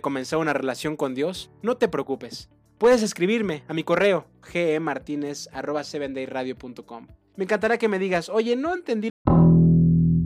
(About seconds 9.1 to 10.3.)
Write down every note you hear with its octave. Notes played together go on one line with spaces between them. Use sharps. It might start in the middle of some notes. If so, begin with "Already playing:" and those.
E1